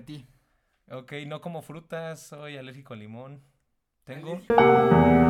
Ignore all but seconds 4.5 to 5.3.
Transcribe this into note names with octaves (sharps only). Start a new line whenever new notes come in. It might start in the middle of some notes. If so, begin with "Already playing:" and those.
Already playing: A#3
C3 F#5
C3
E2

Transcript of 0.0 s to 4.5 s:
ti. Ok, no como frutas, soy alérgico al limón. Tengo.